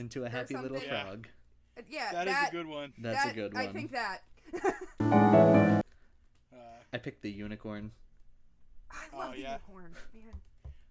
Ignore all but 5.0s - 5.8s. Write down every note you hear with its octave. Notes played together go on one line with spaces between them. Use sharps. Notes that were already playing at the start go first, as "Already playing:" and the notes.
Already playing: A2 D4
G#3 D5 F#5
E3 C#5 E5
G#2 D5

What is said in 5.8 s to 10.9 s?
Uh, I picked the unicorn. I Oh, love the yeah. unicorn, man.